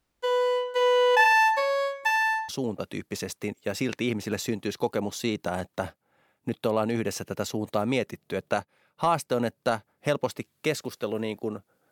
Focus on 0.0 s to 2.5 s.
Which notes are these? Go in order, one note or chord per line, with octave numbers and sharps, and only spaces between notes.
B4
B4
A5
C#5
A5